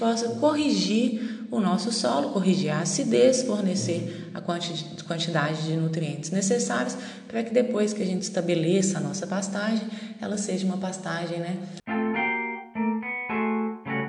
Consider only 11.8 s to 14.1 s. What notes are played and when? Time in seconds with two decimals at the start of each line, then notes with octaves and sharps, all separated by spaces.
11.87 A3 C4 F4 G4 A4
12.14 A#3 F#4 G4 F5 G5
12.75 A3 A#3
13.03 B3
13.29 A3 F#4 G#4 C5 E5
13.86 C#3 G3 A3 C#4 F#4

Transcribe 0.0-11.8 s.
possa corrigir o nosso solo, corrigir a acidez, fornecer a quantidade de nutrientes necessários para que depois que a gente estabeleça a nossa pastagem, ela seja uma pastagem né,